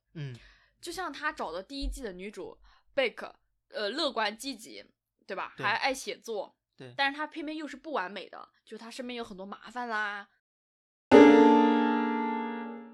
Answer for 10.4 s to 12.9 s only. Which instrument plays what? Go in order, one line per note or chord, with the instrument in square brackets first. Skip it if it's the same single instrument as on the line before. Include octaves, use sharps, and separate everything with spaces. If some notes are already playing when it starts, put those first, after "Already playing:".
[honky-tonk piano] A#3 D4 [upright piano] C#4 G#4 A4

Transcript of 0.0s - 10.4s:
嗯就像他找的第一季的女主贝克，呃，乐观积极，对吧？对还爱写作，对但是她偏偏又是不完美的，就是她身边有很多麻烦啦。